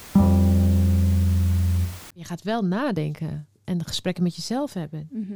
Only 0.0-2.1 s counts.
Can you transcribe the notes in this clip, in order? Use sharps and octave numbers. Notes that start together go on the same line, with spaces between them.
F2 G3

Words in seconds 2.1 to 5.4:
Je gaat wel nadenken en gesprekken met jezelf hebben